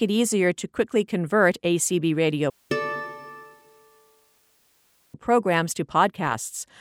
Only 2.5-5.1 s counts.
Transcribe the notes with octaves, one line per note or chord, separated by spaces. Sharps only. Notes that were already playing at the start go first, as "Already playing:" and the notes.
A4 D5